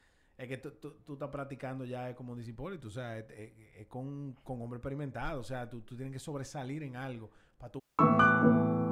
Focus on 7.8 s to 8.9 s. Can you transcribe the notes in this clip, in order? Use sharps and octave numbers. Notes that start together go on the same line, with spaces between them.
A2 E3 B3 C#6 E6
D6 F#6
A2 E3 B3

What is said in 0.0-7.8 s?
es que tú, tú- tú estás practicando ya como Hipólito, o sea, es, es- es con, con hombre experimentado, o sea, tú, tú tienes que sobresalir en algo para tú